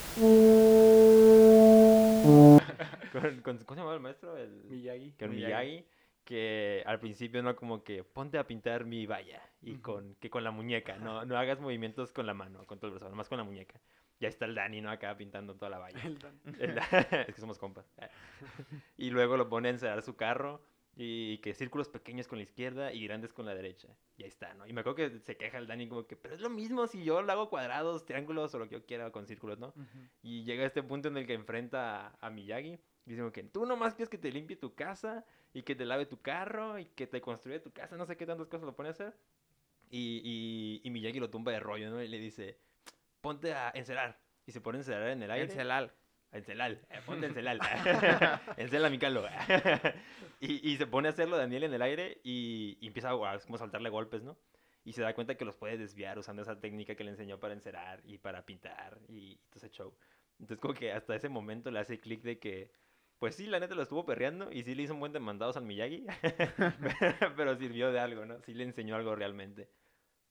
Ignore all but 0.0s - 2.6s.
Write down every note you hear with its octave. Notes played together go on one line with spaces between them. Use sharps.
A3
D3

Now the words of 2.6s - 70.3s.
con, con- ¿Cómo se llamaba el maestro? El, Miyagi. que el Miyagi. Miyagi, que al principio no como que ponte a pintar mi valla y con que con la muñeca, no, no hagas movimientos con la mano, con todo el brazo, nomás con la muñeca. Ya está el Dani, ¿no? Acá pintando toda la valla. El Dan. El da- es que somos compas. Y luego lo pone a encerar su carro y que círculos pequeños con la izquierda y grandes con la derecha. Y ahí está, ¿no? Y me acuerdo que se queja el Dani como que, pero es lo mismo si yo lo hago cuadrados, triángulos o lo que yo quiera con círculos, ¿no? Y llega este punto en el que enfrenta a, a Miyagi. Y dice como que tú nomás quieres que te limpie tu casa y que te lave tu carro y que te construya tu casa, no sé qué tantas cosas lo pone a hacer. Y, y, y Miyagi lo tumba de rollo, ¿no? Y le dice, ponte a encerar. Y se pone a encerar en el aire. El celal. Encelal, eh, ponte encelal. Encela mi calo. y, y se pone a hacerlo Daniel en el aire y, y empieza a, como a soltarle golpes, ¿no? Y se da cuenta que los puede desviar usando esa técnica que le enseñó para encerar y para pintar y todo ese show. Entonces como que hasta ese momento le hace clic de que, pues sí, la neta lo estuvo perreando y sí le hizo un buen de mandados al Miyagi, pero sirvió de algo, ¿no? Sí le enseñó algo realmente.